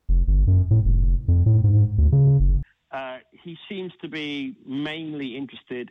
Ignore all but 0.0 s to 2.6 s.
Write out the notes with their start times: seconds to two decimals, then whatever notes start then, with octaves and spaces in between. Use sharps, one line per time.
0.09 F1
0.27 G1
0.47 F#2
0.71 A2
0.85 F1
1.28 F2
1.46 A2
1.64 G#2
1.98 D2
2.12 C#3
2.40 F#1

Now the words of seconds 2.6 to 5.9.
Uh, he seems to be mainly interested